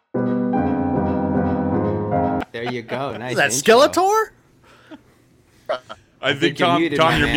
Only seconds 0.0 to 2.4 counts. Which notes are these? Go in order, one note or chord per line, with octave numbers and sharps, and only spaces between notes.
B2 G3 B3
F2 D3 G#3 G5
F2 D#3 G3 B3
F2 D#3 G3 B3
G#2 F3 G#3
F2 D#3 G#3 F5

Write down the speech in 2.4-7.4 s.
There you go. Nice. Is that intro. Skeletor? I think, think you're Tom, muted, Tom, you're man.